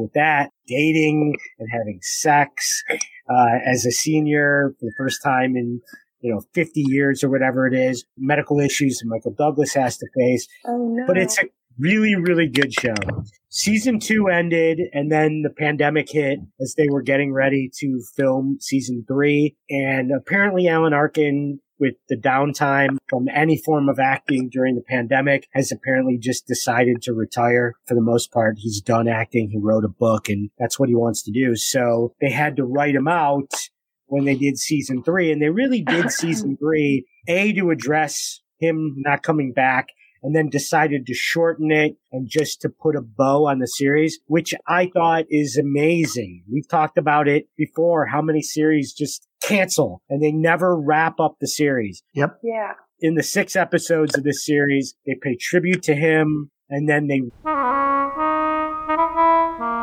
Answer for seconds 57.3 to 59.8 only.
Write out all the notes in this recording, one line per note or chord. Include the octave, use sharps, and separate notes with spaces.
D#4
C#4
B3
C#4
D#4
D#4
E4
E4
A#3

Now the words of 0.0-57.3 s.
with that, dating and having sex, uh, as a senior for the first time in you know, 50 years or whatever it is, medical issues that Michael Douglas has to face Oh no. but it's a really, really good show. Season two ended and then the pandemic hit as they were getting ready to film season three. And apparently Alan Arkin with the downtime from any form of acting during the pandemic has apparently just decided to retire for the most part. He's done acting. He wrote a book and that's what he wants to do. So they had to write him out when they did season three and they really did season three, A, to address him not coming back and then decided to shorten it and just to put a bow on the series, which I thought is amazing. We've talked about it before, how many series just cancel and they never wrap up the series. Yep. Yeah. In the six episodes of this series, they pay tribute to him and then they